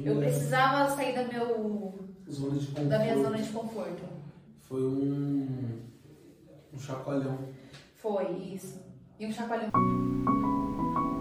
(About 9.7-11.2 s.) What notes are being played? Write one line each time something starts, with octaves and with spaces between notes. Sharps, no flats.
B2 F#3 C#4 C#6
C#3 G#3 B3 C#6
B5
E3 B3 B5
C#6